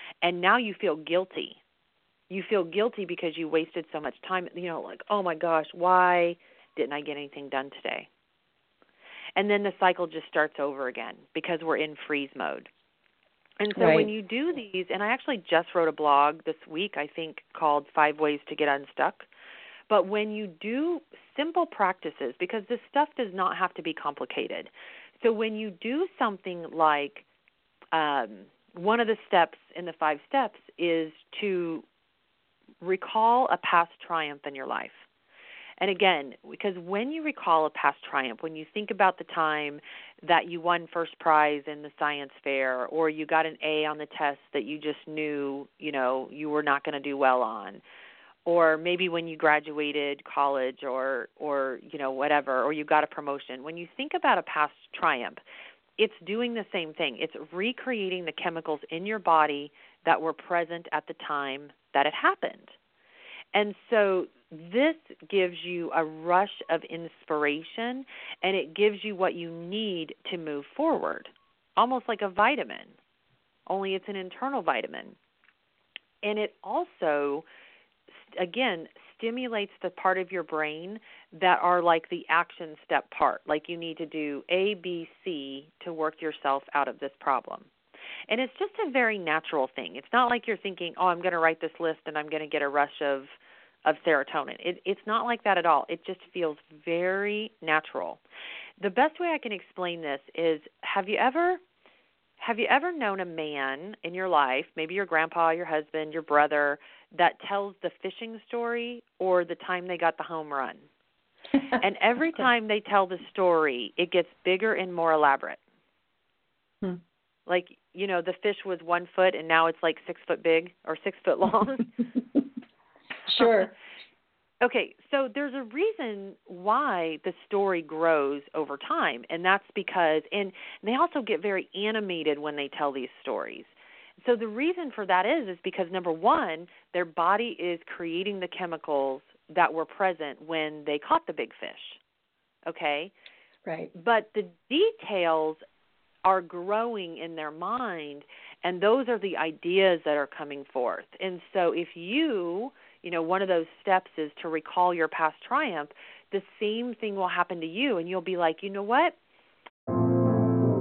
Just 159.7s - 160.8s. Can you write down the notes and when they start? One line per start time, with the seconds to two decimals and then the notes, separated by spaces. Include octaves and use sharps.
159.87 A#2 F3 A3 C4 E4
160.24 A#2 F3 A3 C4 E4
160.61 B2 G3 B3 D#4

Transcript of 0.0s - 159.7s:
and now you feel guilty. You feel guilty because you wasted so much time, you know, like, "Oh my gosh, why didn't I get anything done today?" And then the cycle just starts over again because we're in freeze mode. And so right. when you do these, and I actually just wrote a blog this week, I think, called Five Ways to Get Unstuck. But when you do simple practices, because this stuff does not have to be complicated. So when you do something like um, one of the steps in the five steps is to recall a past triumph in your life. And again, because when you recall a past triumph, when you think about the time that you won first prize in the science fair or you got an A on the test that you just knew, you know, you were not going to do well on, or maybe when you graduated college or or you know whatever or you got a promotion when you think about a past triumph it's doing the same thing it's recreating the chemicals in your body that were present at the time that it happened and so this gives you a rush of inspiration and it gives you what you need to move forward, almost like a vitamin, only it's an internal vitamin. And it also, again, stimulates the part of your brain that are like the action step part. Like you need to do A, B, C to work yourself out of this problem. And it's just a very natural thing. It's not like you're thinking, "Oh, I'm going to write this list and I'm going to get a rush of of serotonin." It, it's not like that at all. It just feels very natural. The best way I can explain this is: Have you ever have you ever known a man in your life, maybe your grandpa, your husband, your brother, that tells the fishing story or the time they got the home run? and every time they tell the story, it gets bigger and more elaborate. Hmm. Like, you know, the fish was one foot and now it's like six foot big or six foot long. sure. Okay, so there's a reason why the story grows over time, and that's because, and they also get very animated when they tell these stories. So the reason for that is, is because number one, their body is creating the chemicals that were present when they caught the big fish. Okay? Right. But the details are growing in their mind, and those are the ideas that are coming forth. And so if you, you know, one of those steps is to recall your past triumph, the same thing will happen to you, and you'll be like, you know what?